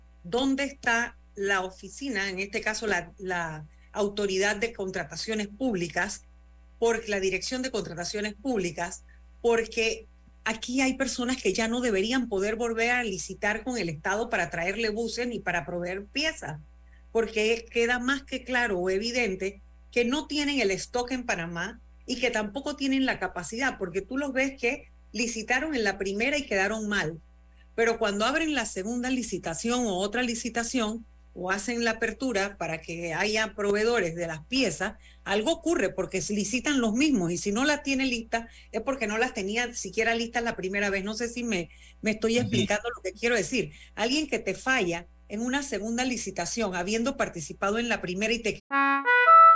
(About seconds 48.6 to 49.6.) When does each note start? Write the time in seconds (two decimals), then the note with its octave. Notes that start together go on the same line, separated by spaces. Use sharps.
48.72 C#4
49.06 B4
49.27 E5